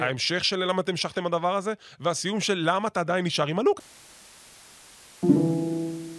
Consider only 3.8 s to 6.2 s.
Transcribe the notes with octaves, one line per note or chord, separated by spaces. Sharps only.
F3
D3
E3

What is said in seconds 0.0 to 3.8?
ההמשך של למה אתם המשכתם הדבר הזה, והסיום של למה אתה עדיין נשאר עם הלוק